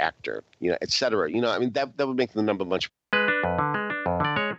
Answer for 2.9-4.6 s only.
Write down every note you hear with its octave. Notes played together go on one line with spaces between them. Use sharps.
G#3 B4
D4
F2
D3
G#3
D4
F2
D3 D5
G#3 C#5